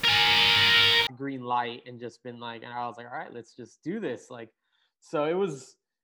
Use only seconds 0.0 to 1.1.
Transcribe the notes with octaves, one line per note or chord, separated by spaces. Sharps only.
A#4 G#5